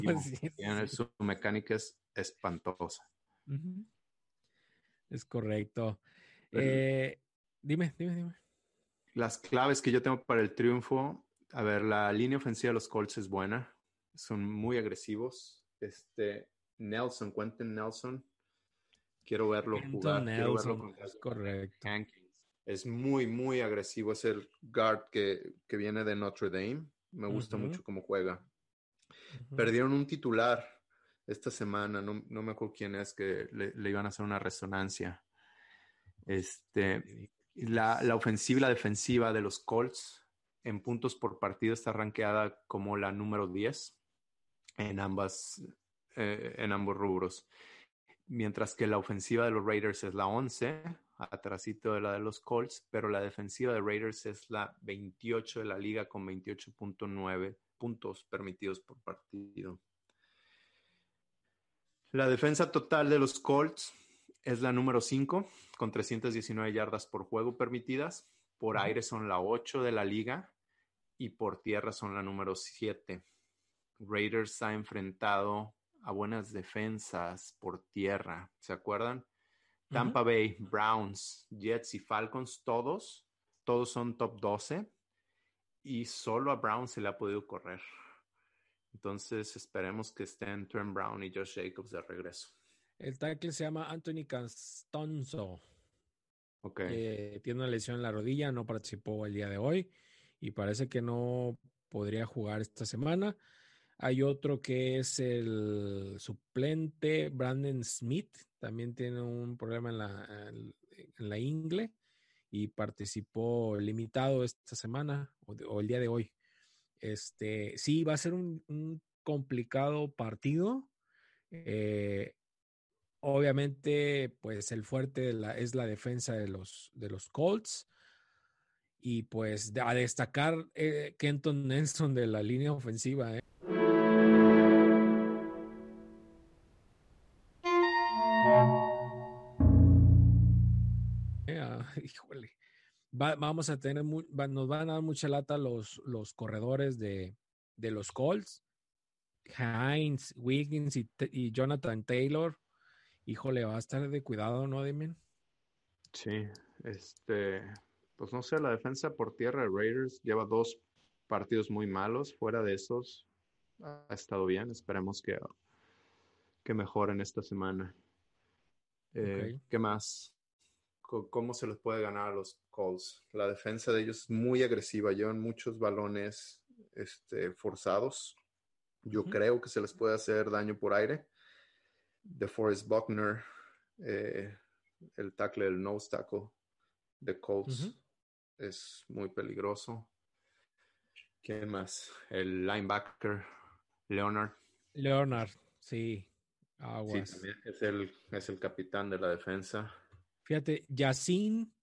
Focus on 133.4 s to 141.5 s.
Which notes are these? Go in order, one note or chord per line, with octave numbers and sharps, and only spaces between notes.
E3 F#3 A3 E4
F4
A#5
A3
B2
A#1 F2 C#4